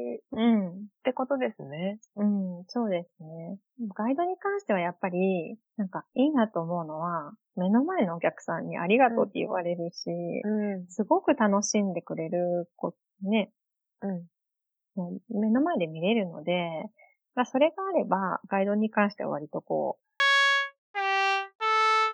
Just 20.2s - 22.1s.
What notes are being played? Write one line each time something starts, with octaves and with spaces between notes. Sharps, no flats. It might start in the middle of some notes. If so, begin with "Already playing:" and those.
Already playing: C#5
G4
A4